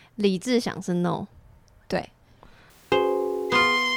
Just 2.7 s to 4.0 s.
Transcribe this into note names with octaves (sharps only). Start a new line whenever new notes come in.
C#4 F#4 G#4 B4 C5
B3 F4 C6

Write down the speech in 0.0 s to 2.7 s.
理智想是 no，对，